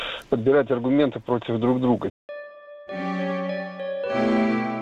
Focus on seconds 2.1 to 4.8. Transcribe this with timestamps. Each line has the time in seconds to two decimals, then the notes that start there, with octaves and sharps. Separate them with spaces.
2.29 D5
2.89 F#3 C#4 G4 D5
3.06 D5
3.19 C#5
3.49 D5
3.80 C#5
4.04 B4
4.10 B2 A3 E4 G4 C#5